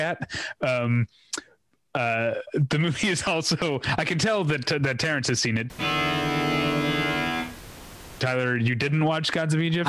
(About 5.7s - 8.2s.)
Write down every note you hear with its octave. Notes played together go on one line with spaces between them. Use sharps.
D3 D#3 B3 E4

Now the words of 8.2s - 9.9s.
Tyler, you didn't watch Gods of Egypt.